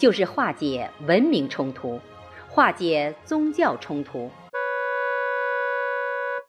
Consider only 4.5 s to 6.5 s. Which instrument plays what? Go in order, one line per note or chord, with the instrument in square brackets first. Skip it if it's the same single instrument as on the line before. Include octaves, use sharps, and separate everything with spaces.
[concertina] B4 C#5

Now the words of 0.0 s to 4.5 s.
就是化解文明冲突。化解宗教冲突，